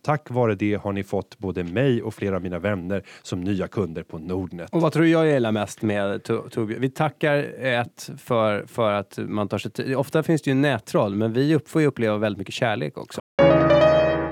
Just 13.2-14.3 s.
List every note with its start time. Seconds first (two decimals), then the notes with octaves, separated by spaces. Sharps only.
13.39 D#2 C#3 E3 C#5
13.50 D#5
13.60 D#5
13.70 D5
13.81 D#5